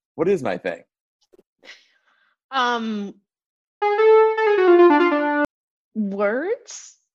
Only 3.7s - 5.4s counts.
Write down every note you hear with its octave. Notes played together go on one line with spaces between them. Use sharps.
G#4
A4
A4
G#4
F#4
F4
F4
D4
F4
D4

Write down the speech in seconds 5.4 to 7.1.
words,